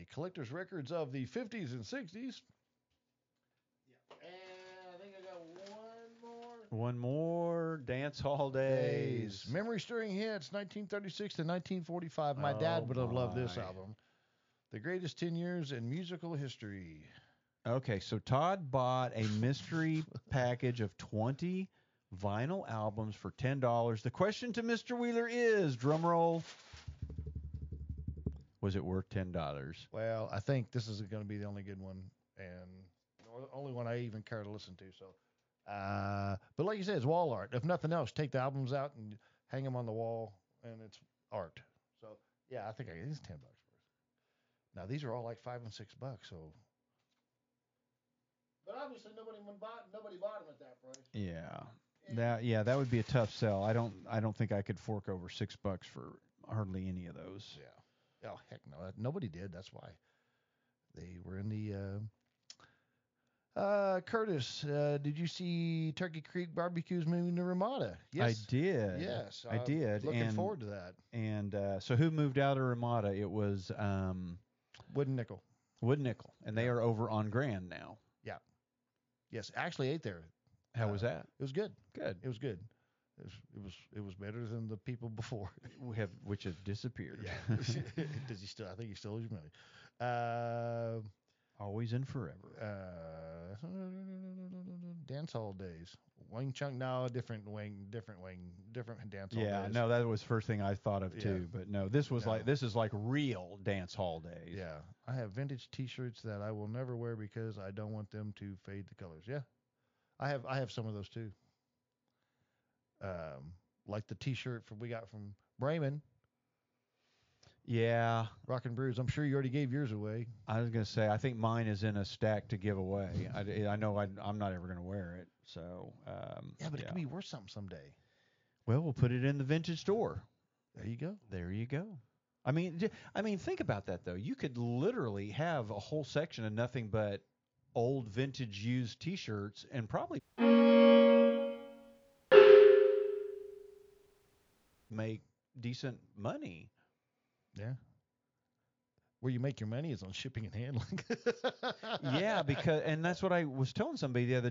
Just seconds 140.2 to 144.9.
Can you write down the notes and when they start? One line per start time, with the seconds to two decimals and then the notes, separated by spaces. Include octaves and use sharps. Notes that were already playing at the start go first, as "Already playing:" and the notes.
140.38 A#3 C#4
142.32 G4 G#4 C5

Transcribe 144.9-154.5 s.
make decent money. Yeah. Where you make your money is on shipping and handling. yeah, because and that's what I was telling somebody the other